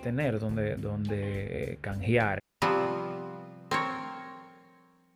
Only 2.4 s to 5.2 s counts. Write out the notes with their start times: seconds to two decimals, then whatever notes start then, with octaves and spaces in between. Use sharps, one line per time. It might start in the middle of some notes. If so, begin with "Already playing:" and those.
2.62 C3 F3 G3 B3 C4
3.71 C4 A#4 C#5